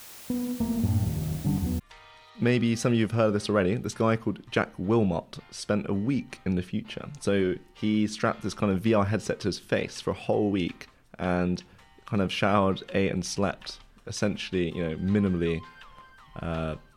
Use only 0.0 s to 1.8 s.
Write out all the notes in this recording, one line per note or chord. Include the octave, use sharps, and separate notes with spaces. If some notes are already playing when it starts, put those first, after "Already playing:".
B3
F1 A3 A#3
F#2 A2 D4
F1 D#2
F#1 D3 G3 C#4
E2 F#3 B3